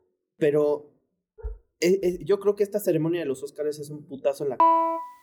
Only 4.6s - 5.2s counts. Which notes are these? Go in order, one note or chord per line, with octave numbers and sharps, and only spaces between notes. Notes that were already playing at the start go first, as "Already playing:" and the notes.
Already playing: E4